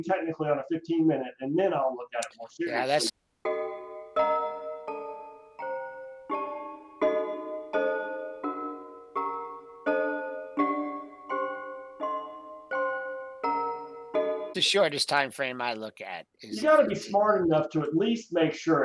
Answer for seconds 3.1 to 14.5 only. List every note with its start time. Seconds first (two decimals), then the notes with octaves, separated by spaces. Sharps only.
3.45 F#4 A4 D#5 G5
4.16 A#4 D#5 F#5 A#5
4.87 A4 D5 A5
5.59 C5 G5 A#5
6.30 D#4 G4 D5 A5
7.01 D#4 F#4 A4 D#5
7.73 D#4 A4 C5 D#5 A5
8.43 D4 F#4 A#4 F#5
9.16 G4 A#4 F#5 A#5
9.86 D4 A4 C5 D#5 A5
10.57 D4 G4 D5 F#5
11.29 G4 C5 G5 C6
12.00 D#4 A4 D#5 F#5 C6
12.71 C5 G5 C6
13.44 A#4 F#5 A#5
14.14 D#4 F#4 A4 D#5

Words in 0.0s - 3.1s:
technically on a 15 minute, and then I'll look at it more seriously. Yeah, that's